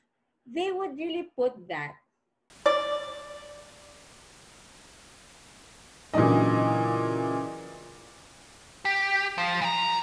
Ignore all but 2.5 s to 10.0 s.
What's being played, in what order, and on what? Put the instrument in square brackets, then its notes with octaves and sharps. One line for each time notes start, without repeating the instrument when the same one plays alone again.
[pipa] D5
[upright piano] A#2 C#3 E3 F#3 D4 D#5
[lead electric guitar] G4
F3
E3 A#5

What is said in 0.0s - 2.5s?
they would really put that